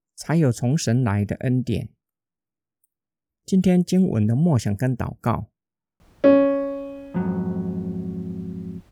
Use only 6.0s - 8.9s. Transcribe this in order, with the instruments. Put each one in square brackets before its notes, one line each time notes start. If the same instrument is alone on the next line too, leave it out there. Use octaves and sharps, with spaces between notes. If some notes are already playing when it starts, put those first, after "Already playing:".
[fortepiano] C#4
[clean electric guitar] F2 G#2 F#3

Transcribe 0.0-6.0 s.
才有从神来的恩典。今天经文的默想跟祷告：